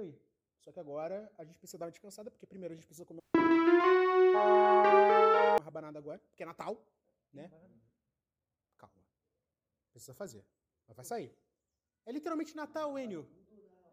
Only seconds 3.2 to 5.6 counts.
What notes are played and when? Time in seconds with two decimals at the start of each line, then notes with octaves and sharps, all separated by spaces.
3.34 E4
3.51 E4
3.67 F4
3.80 F4
3.84 F#4
4.35 G#3
4.84 G4
5.09 A4
5.34 G#3 A#4